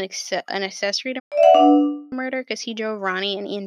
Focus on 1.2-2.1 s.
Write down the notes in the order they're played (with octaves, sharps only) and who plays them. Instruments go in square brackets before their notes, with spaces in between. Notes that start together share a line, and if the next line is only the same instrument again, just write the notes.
[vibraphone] D5
E5
F#5
B4
D4